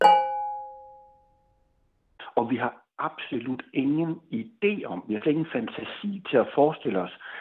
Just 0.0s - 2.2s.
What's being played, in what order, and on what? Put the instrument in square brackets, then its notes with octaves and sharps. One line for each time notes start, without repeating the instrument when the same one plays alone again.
[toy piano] C5 G#5